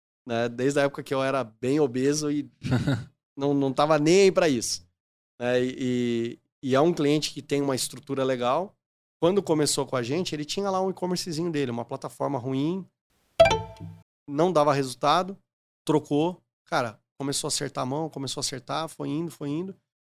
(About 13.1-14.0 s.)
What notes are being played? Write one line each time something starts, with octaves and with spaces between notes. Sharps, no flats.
E5
G5
A4